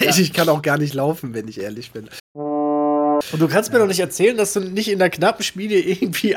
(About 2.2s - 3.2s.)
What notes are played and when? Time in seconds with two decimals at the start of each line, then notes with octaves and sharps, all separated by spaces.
2.37 D3